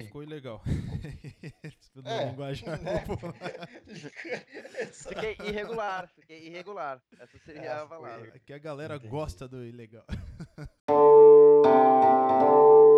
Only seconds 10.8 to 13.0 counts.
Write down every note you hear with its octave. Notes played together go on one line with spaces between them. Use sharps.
D3
C3
C3
C3
D3